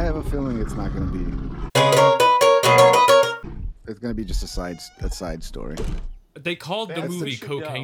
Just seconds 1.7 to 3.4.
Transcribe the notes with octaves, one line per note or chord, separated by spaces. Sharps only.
C#3 G#3 G#4 B4
B4
A#4 C#5
B4 D#5
A#4 C#5
B2 F#3 A#3 G#4 B4
A#4 C#5
B4 D#5
A#4 C#5
A#4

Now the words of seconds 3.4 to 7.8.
It's going to be just a side a side story. They called the That's the movie shit, Cocaine.